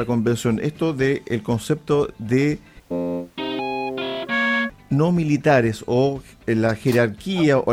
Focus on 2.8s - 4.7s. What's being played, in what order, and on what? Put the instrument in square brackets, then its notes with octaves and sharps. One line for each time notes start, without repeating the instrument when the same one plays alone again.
[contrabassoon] F2
[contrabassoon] C3 [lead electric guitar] D#4
[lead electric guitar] G#5
F4 E5
[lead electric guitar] A#3 [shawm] C#5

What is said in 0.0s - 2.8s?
convención, esto del el concepto de